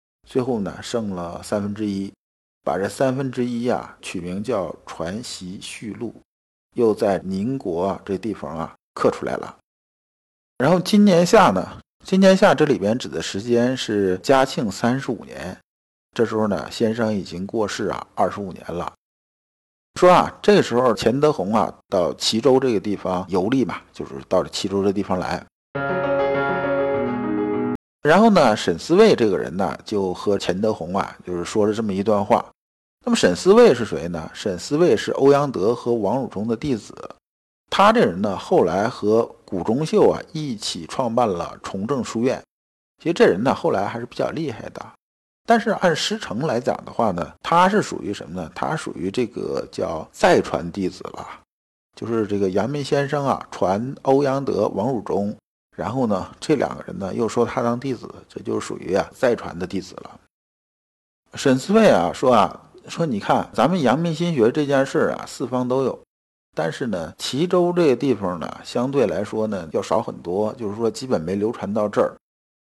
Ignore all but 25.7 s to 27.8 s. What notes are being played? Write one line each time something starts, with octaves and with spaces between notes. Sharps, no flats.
C#3
F#3
C#4
G#4
C#3
F#3
C#4
G#4
B2
G#3
D#4
G#4
B2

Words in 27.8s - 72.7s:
然后呢，沈思卫这个人呢，就和钱德洪啊，就是说了这么一段话。那么沈思卫是谁呢？沈思卫是欧阳德和王汝中的弟子。他这人呢，后来和谷中秀啊一起创办了崇正书院。其实这人呢，后来还是比较厉害的。但是按师承来讲的话呢，他是属于什么呢？他属于这个叫再传弟子了，就是这个阳明先生啊，传欧阳德、王汝中。然后呢，这两个人呢又说他当弟子，这就属于啊再传的弟子了。沈思卫啊说啊说，你看咱们阳明心学这件事啊，四方都有，但是呢，齐州这个地方呢，相对来说呢要少很多，就是说基本没流传到这儿。